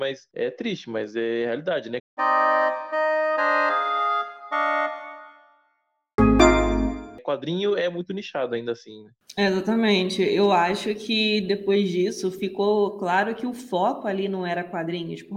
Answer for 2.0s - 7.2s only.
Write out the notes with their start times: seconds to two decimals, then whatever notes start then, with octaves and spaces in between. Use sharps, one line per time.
2.18 C4 D#4 D5 D#5
2.92 D#4 D#5
3.38 D4 C5 D#5 G#5 A#5
3.69 G#4 F5
4.52 D4 D#5 F5 C#6
6.18 G#1 A3 C4 G#4
6.39 D#4 F4 D6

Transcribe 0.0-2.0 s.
mas é triste, mas é realidade, né?